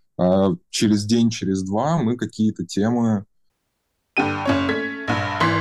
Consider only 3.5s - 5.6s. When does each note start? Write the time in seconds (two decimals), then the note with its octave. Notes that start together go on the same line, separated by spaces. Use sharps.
4.17 G2 D3 G4 D#7
4.45 F#1 C#4 C#5
4.69 A3 C#4 G#6 B6
5.08 A#1 G2
5.40 G#1 E3 C6 B6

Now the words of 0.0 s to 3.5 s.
а через день, через два мы какие-то темы,